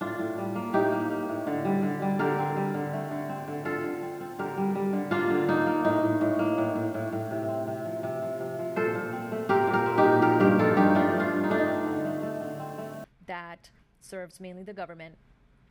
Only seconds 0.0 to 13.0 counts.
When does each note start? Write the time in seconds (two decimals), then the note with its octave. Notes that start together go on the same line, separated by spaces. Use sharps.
0.01 A2 D4 F4
0.19 A2
0.38 G3
0.55 A#3
0.73 A2 D#4 G4
0.92 A#3
1.10 A#3
1.29 A2
1.47 D3
1.65 G3
1.83 D3
2.02 G3
2.19 D3 G4 A#4
2.38 C4
2.56 G3
2.74 D3
2.93 A3
3.11 D3
3.29 C4
3.48 D3
3.65 D3 F4 A4
3.83 D3
4.02 C4
4.20 C4
4.39 D3 G4 A#4
4.57 G3
4.75 G3
4.93 D3
5.11 A#3 D4 F4
5.30 D3
5.49 A#3 D#4
5.66 A#3
5.84 A2 D#4
6.03 A2
6.21 A2
6.39 A#3
6.58 A2
6.76 A2
6.94 A2
7.12 A2
7.31 C3
7.48 C4
7.67 C3
7.85 F3
8.03 C3
8.22 F3
8.40 C3
8.59 F3
8.76 A#2 A4 C5
8.95 A#2
9.13 C4
9.32 A3
9.49 C4 G4 A#4
9.67 A#2
9.73 G4 A#4
9.86 C4
9.98 D#4 G4
10.04 A#2
10.22 F3 G4 A#4
10.40 G2 G4 A#4
10.58 F3 F4 A4
10.77 G2 D#4 G4
10.95 A3 D4 F4
11.14 G2
11.20 D4 F4
11.32 G2
11.44 D#4
11.50 A3 D4
11.58 D#4
11.68 C4
11.86 D3
12.05 A3
12.23 A3
12.41 D3
12.59 C4
12.78 A3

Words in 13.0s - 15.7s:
that serves mainly the government,